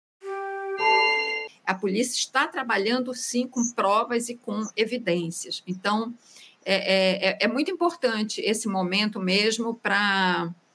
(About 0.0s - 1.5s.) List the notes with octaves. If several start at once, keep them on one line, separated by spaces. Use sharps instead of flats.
G4
A4 A5 B5 C7 F7